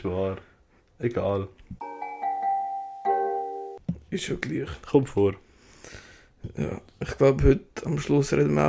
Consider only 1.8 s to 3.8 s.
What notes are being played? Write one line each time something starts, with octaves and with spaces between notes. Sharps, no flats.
D4 F#4 A#4 C#5 G#5 A#5
F#5 G#5
F5 G5
F5 G5
D4 G4 A#4 C#5 F5 G5